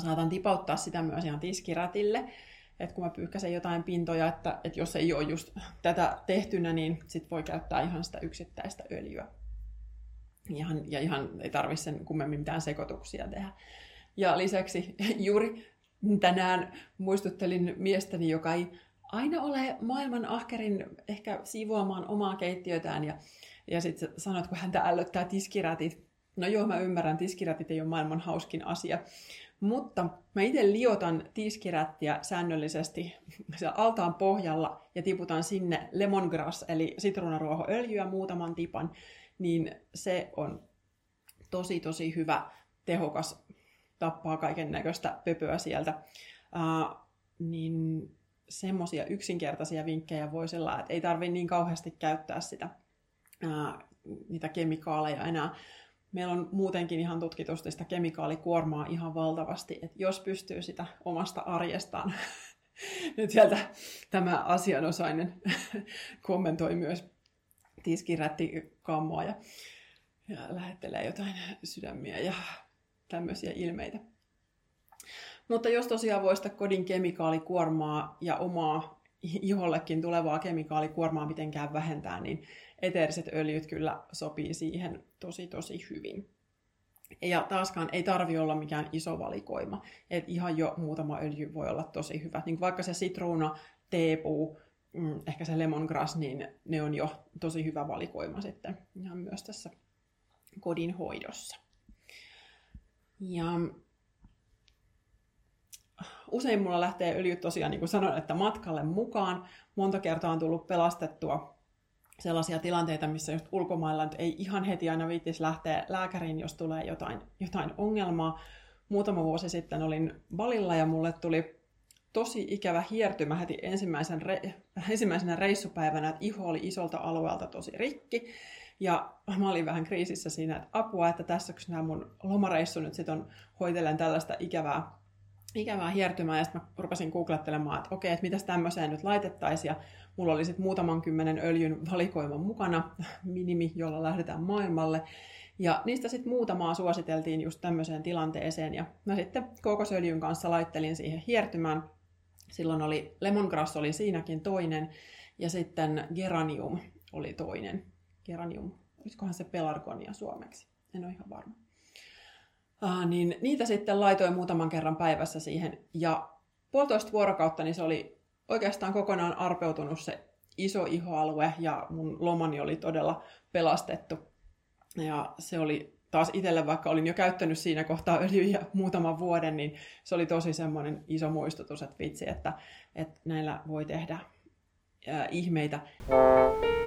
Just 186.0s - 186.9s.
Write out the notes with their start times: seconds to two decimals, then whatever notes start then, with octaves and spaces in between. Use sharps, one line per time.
186.11 C3 A4
186.37 A4
186.63 A#4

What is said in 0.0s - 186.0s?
saatan tipauttaa sitä myös ihan tiskirätille, että kun mä pyyhkäsen jotain pintoja, että, että jos ei ole just tätä tehtynä, niin sit voi käyttää ihan sitä yksittäistä öljyä. Ihan, ja ihan ei tarvitse sen kummemmin mitään sekoituksia tehdä. Ja lisäksi juuri tänään muistuttelin miestäni, joka ei aina ole maailman ahkerin ehkä siivoamaan omaa keittiötään ja, ja sitten sanoit, kun häntä ällöttää tiskirätit. No joo, mä ymmärrän, tiskirätit ei ole maailman hauskin asia. Mutta mä itse liotan tiskirättiä säännöllisesti altaan pohjalla ja tiputan sinne lemongrass eli sitruunaruohoöljyä muutaman tipan niin se on tosi tosi hyvä, tehokas, tappaa kaiken näköistä pöpöä sieltä. Uh, niin semmoisia yksinkertaisia vinkkejä voisi olla, että ei tarvitse niin kauheasti käyttää sitä, uh, niitä kemikaaleja enää. Meillä on muutenkin ihan tutkitusti sitä kemikaalikuormaa ihan valtavasti, että jos pystyy sitä omasta arjestaan nyt sieltä tämä asianosainen kommentoi myös tiskirätti kammoa ja, ja lähettelee jotain sydämiä ja tämmöisiä ilmeitä. Mutta jos tosiaan voi sitä kodin kemikaalikuormaa ja omaa ihollekin tulevaa kemikaalikuormaa mitenkään vähentää, niin eteeriset öljyt kyllä sopii siihen tosi tosi hyvin. Ja taaskaan ei tarvi olla mikään iso valikoima. Et ihan jo muutama öljy voi olla tosi hyvä. Niin vaikka se sitruuna, teepuu, mm, ehkä se lemongrass, niin ne on jo tosi hyvä valikoima sitten ihan myös tässä kodin hoidossa. Ja usein mulla lähtee öljyt tosiaan, niin kuin sanoin, että matkalle mukaan. Monta kertaa on tullut pelastettua sellaisia tilanteita, missä just ulkomailla nyt ei ihan heti aina viittisi lähteä lääkäriin, jos tulee jotain, jotain ongelmaa. Muutama vuosi sitten olin valilla ja mulle tuli tosi ikävä hiertymä heti ensimmäisen re- ensimmäisenä reissupäivänä, että iho oli isolta alueelta tosi rikki. Ja mä olin vähän kriisissä siinä, että apua, että tässä nämä mun lomareissu nyt sitten on, hoitelen tällaista ikävää, ikävää hiertymää, ja sitten mä rupesin googlettelemaan, että okei, että mitäs tämmöiseen nyt laitettaisiin, ja mulla oli sitten muutaman kymmenen öljyn valikoima mukana, minimi, jolla lähdetään maailmalle, ja niistä sitten muutamaa suositeltiin just tämmöiseen tilanteeseen, ja mä sitten kookosöljyn kanssa laittelin siihen hiertymään, Silloin oli lemongrass oli siinäkin toinen ja sitten geranium oli toinen. Geranium, olisikohan se pelargonia suomeksi? En ole ihan varma. Ah, niin niitä sitten laitoin muutaman kerran päivässä siihen ja puolitoista vuorokautta niin se oli oikeastaan kokonaan arpeutunut se iso ihoalue ja mun lomani oli todella pelastettu. Ja se oli taas itselle, vaikka olin jo käyttänyt siinä kohtaa öljyjä muutaman vuoden, niin se oli tosi semmoinen iso muistutus, että vitsi, että, että näillä voi tehdä ihmeitä.